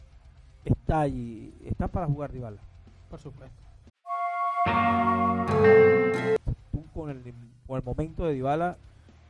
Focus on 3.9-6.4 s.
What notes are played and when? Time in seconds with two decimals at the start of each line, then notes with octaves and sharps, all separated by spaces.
4.06 F5 C#6
4.66 F#2 F#3 A#3
5.48 D2 G2 A3 G#4
5.64 B1 C4
6.14 F4 A4 E5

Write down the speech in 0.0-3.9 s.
está allí, está para jugar Dybala. Por supuesto.